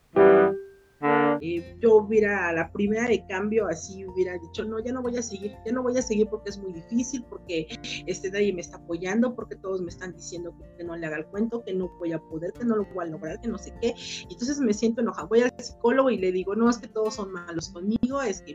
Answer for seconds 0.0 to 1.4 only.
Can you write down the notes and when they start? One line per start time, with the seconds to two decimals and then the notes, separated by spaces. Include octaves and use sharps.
0.16 F#2 E3 G3 B3 G4
1.03 D3 A#3 D4